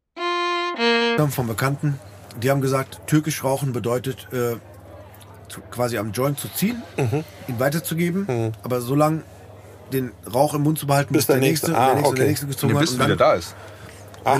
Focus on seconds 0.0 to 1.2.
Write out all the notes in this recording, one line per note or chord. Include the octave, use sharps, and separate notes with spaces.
F4
A#3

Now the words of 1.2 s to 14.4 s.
haben, von Bekannten. Die haben gesagt, türkisch rauchen bedeutet äh, zu, quasi am Joint zu ziehen, Mhm. ihn weiterzugeben, aber so lange den Rauch im Mund zu behalten, Bis der nächste- der ah, nächste, okay. der nächste gezogen hat. bis Und du wieder da ist. Wenn